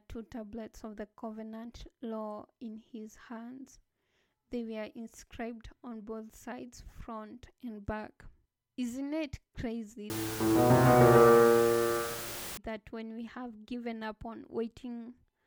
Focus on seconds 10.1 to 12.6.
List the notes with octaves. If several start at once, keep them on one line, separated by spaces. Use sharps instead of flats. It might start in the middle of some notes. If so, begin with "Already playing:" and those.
Already playing: A2
A2
B2
C3
B2
A#2
A#2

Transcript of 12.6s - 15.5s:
that when we have given up on waiting